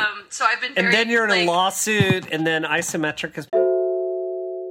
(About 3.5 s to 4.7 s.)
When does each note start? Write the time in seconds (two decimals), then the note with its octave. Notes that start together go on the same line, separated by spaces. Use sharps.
3.53 F#4 A4 C5 E5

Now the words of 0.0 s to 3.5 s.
Um, so I've been very And then you're in a lawsuit, and then Isometric is